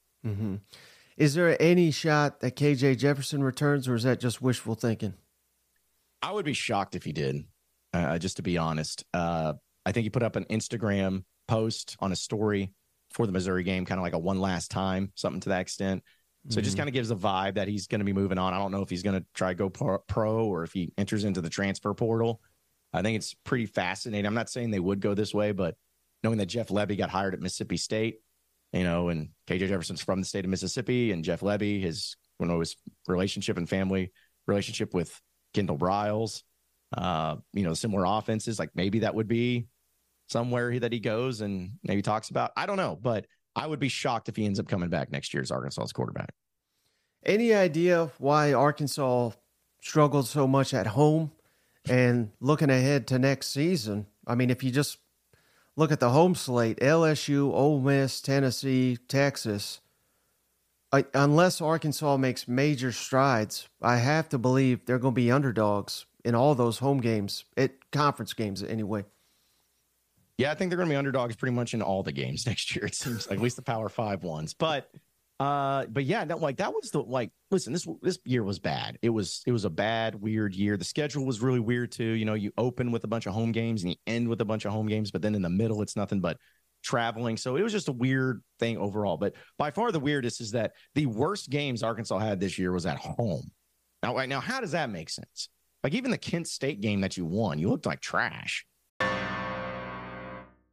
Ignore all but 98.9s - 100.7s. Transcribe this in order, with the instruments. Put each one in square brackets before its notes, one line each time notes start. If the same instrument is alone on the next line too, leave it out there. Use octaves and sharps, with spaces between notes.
[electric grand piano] B1 G2 C5 C#6 A6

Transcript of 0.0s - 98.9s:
Mm-hmm. Is there any shot that KJ Jefferson returns, or is that just wishful thinking? I would be shocked if he did. Uh, just to be honest, uh, I think he put up an Instagram post on a story for the Missouri game, kind of like a one last time, something to that extent. So mm-hmm. it just mm-hmm. kind of gives a vibe that he's going to be moving on. I don't know if he's going to try to go pro or if he enters into the transfer portal. I think it's pretty fascinating. I'm not saying they would go this way, but knowing that Jeff Lebby got hired at Mississippi State, you know, and KJ Jefferson's from the state of Mississippi, and Jeff Lebby, his you know his relationship and family relationship with Kendall Briles, uh, you know, similar offenses, like maybe that would be somewhere that he goes and maybe talks about. I don't know, but I would be shocked if he ends up coming back next year as Arkansas's quarterback. Any idea why Arkansas struggled so much at home? And looking ahead to next season, I mean, if you just look at the home slate LSU, Ole Miss, Tennessee, Texas. I, unless Arkansas makes major strides, I have to believe they're going to be underdogs in all those home games, at conference games anyway. Yeah, I think they're going to be underdogs pretty much in all the games next year. It seems like at least the Power Five ones. But uh, but yeah, no, like that was the like. Listen, this this year was bad. It was it was a bad, weird year. The schedule was really weird too. You know, you open with a bunch of home games and you end with a bunch of home games, but then in the middle, it's nothing but traveling. So it was just a weird thing overall. But by far the weirdest is that the worst games Arkansas had this year was at home. Now, right now, how does that make sense? Like even the Kent State game that you won, you looked like trash.